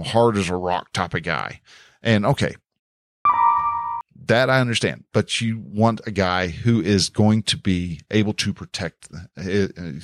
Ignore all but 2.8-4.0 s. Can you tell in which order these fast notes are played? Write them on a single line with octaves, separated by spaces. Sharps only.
D6 B5 A#5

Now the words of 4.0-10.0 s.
that I understand, but you want a guy who is going to be able to protect. Uh,